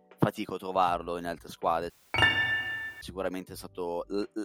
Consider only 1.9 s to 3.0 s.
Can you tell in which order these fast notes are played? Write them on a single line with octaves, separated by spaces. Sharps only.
C#7 F7 A6